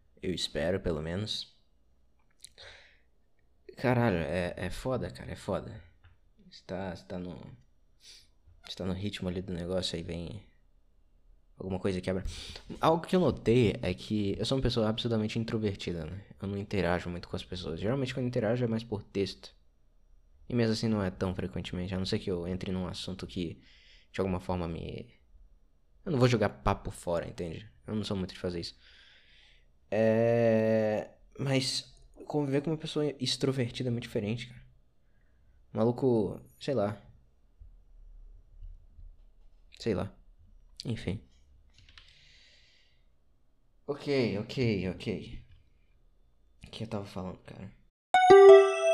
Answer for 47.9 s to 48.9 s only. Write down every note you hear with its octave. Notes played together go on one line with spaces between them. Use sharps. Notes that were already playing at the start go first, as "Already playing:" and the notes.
F#5
G4
E5